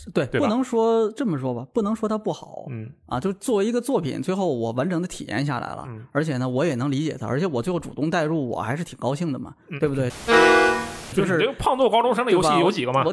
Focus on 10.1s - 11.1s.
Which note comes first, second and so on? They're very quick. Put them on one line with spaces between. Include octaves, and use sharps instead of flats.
A#3 E3 F#4